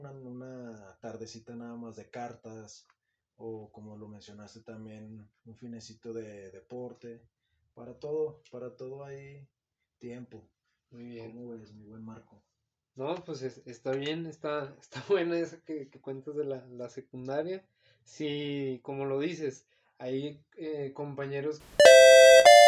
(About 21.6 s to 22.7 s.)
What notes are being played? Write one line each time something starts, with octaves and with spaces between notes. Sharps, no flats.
D5
C5 E5
D5 F5